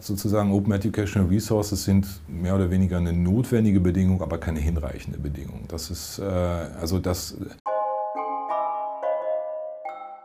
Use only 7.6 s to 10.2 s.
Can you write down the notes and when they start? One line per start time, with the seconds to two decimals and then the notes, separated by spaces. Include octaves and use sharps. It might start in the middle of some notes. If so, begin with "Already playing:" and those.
7.66 C5 D#5 G#5 C6
8.15 C#4 A4 G5 G#5 C6
8.49 D#5 E5 G#5 B5 D6 E6
9.02 C5 C#5 D#5 F5 B5
9.22 D#5
9.85 G5 E6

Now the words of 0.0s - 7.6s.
sozusagen, Open Educational Resources sind mehr oder weniger eine notwendige Bedingung, aber keine hinreichende Bedingung. Das ist äh, also das